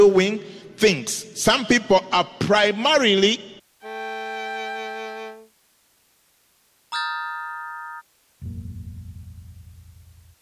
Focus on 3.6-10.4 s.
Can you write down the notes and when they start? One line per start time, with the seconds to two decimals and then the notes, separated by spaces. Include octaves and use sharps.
3.84 A3 G5
6.92 A#5 D#6 F6 G6 A6
8.41 E1 A1 F#2 A#3